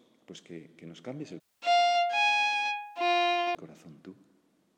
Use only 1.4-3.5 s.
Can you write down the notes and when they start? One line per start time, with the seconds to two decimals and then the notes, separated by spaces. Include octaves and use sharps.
1.64 F5
2.12 G#5
2.98 F4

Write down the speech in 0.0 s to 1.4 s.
pues que, nos cambies el